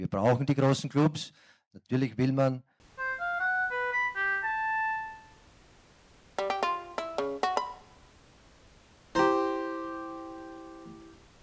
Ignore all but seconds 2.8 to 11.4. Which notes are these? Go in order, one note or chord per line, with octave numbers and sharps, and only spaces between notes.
C5
F5
F#5
B4
B5
G4
A5
G3
G4
F4
E4
C#3
F#4
B5
E4 G4 C5 A#5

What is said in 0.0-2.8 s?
Wir brauchen die großen Clubs. Natürlich will man